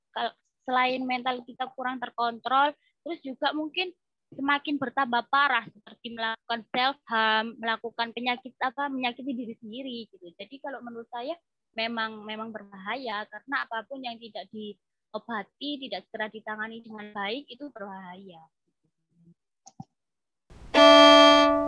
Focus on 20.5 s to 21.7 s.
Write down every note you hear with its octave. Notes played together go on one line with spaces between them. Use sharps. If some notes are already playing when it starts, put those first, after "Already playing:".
D4 E5